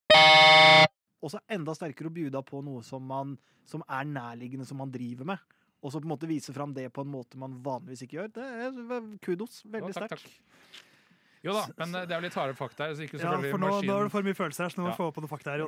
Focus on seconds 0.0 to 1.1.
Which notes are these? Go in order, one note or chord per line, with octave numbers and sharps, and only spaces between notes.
D#5 G5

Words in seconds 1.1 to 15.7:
også enda sterkere å bjuda på noe som, man, som er nærliggende, som man driver med. Og så på en måte vise fram det på en måte man vanligvis ikke gjør. Det er kudos. Veldig Jo, sterkt. Jo da, men eh, det er jo litt harde fakta her. Så ikke selvfølgelig Ja, for nå, nå er det for mye følelser her, så nå må vi Ja. få på noe fakta her, Jo.